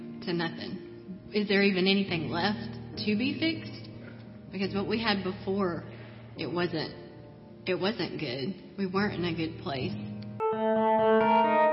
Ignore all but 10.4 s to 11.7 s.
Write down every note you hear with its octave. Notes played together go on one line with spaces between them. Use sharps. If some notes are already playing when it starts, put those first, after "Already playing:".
Already playing: A4
A3
A3
A3
A3 A#4
D#4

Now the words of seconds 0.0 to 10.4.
to nothing? Is there even anything left to be fixed? Because what we had before, it wasn't it wasn't good. We weren't in a good place.